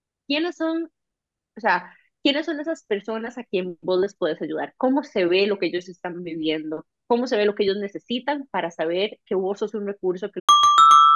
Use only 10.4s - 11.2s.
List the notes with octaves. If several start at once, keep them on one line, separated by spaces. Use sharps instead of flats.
D6
D6
E6
D6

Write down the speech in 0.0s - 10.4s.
¿quiénes son, o sea, ¿Quiénes son esas personas a quien vos les puedes ayudar? ¿Cómo se ve lo que ellos están viviendo? ¿Cómo se ve lo que ellos necesitan para saber que vos sos un recurso que